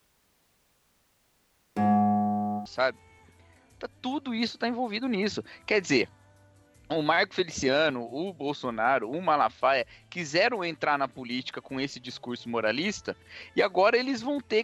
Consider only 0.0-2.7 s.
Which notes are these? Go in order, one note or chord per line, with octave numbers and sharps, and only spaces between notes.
G#2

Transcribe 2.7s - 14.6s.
sabe? Tá, tudo isso tá envolvido nisso. Quer dizer, o Marco Feliciano, o Bolsonaro, o Malafaia quiseram entrar na política com esse discurso moralista e agora eles vão ter